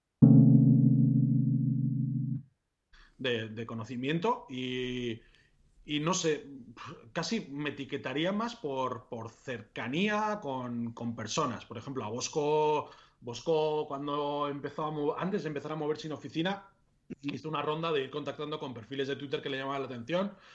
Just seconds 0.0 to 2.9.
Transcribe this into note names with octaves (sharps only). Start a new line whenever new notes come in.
C3 D#3 A3 A#3 C4 C#4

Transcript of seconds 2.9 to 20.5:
de, conocimiento y, no sé, casi me etiquetaría más por, cercanía con, personas. Por ejemplo, a Bosco, Bosco cuando empezó antes de empezar a mover sin oficina, hizo una ronda de ir contactando con perfiles de Twitter que le llamaban la atención